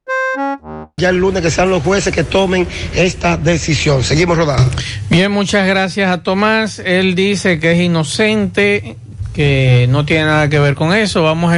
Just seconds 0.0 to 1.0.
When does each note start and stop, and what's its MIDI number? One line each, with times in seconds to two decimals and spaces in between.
0.08 0.35 72
0.36 0.54 61
0.60 0.83 39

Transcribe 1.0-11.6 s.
ya el lunes que sean los jueces que tomen esta decisión. Seguimos rodando. Bien, muchas gracias a Tomás. Él dice que es inocente, que no tiene nada que ver con eso. Vamos a